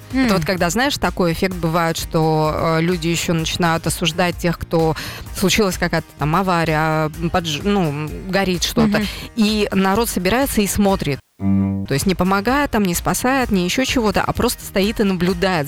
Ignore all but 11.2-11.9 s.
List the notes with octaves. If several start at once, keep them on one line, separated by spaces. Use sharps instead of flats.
G2